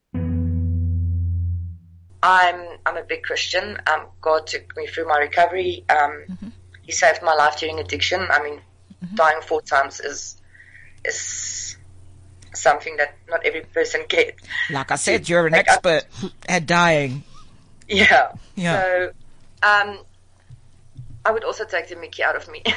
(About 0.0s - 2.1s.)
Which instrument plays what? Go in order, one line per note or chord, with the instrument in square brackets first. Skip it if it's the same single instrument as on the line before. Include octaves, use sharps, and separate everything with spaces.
[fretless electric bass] F2 E3 B3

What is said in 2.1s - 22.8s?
I'm I'm a big Christian. Um, God took me through my recovery. Um, mm-hmm. He saved my life during addiction. I mean, mm-hmm. dying four times is is something that not every person gets. Like I said, you're an expert at dying. Yeah. Yeah. So, um, I would also take the Mickey out of me.